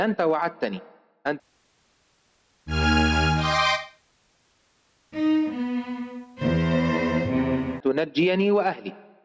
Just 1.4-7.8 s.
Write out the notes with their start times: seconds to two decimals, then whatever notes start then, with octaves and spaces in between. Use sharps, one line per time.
2.66 D#2 G#5 F6
3.35 D#5 G5 C6 D6
5.14 D#4
5.54 B3
6.40 E2 C5
7.29 E2 C3